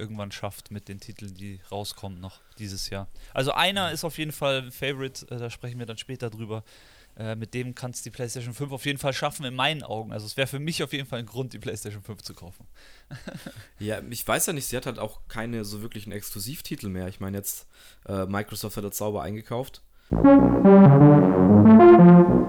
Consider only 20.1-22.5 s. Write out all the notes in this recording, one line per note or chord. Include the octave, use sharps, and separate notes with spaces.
A1
C#4
B1
G3
C#3
D3
F#2
G#2
A3
F4
F3
B1